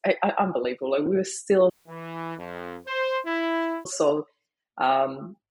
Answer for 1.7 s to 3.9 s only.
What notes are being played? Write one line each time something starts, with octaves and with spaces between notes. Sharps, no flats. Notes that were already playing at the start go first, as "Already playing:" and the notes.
E3
F2
C5
E4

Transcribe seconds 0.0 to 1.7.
I, I, unbelievable." Like we were still